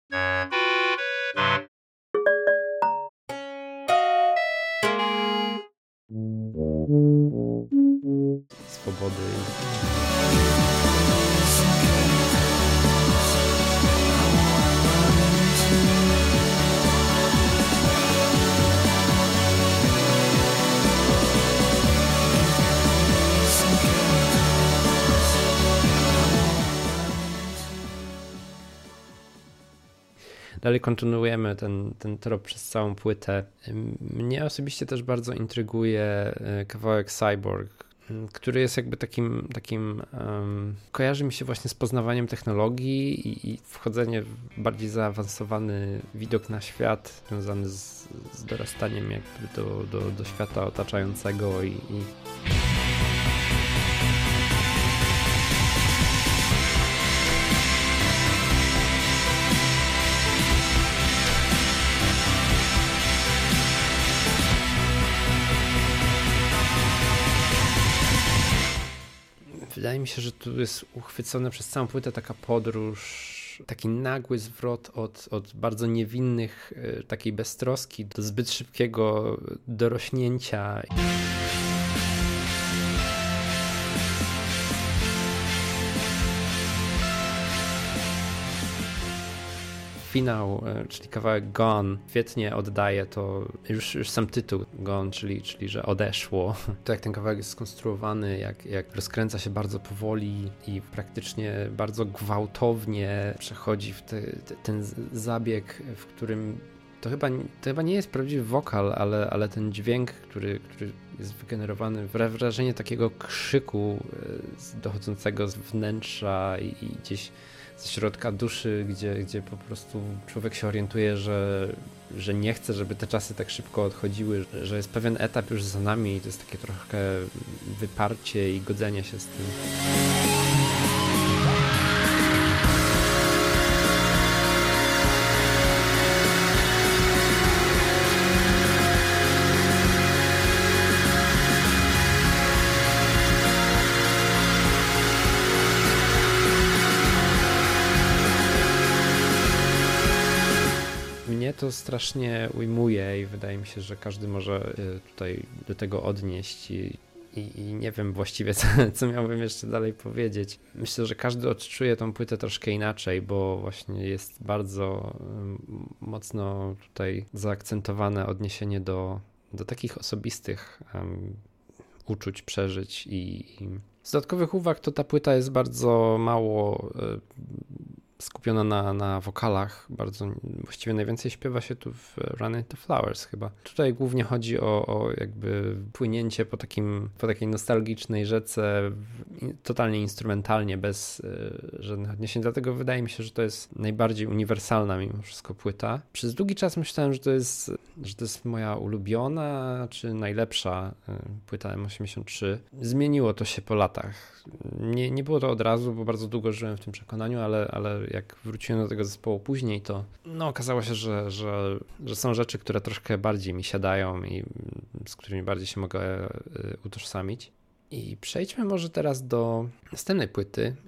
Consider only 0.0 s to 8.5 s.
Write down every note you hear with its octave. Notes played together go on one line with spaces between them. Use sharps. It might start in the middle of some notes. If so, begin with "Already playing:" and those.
F#2 C#5 G#6
F4 F#4 B4 G5 B5
B4 C#5
G2 C3 F#3 B4 C6
G#4
D5
D5
A#5
C#4
F#4 D#5 F5
E5
G#3 A#3
G#4
A2
D#2
D3
A#1
C#4
C#3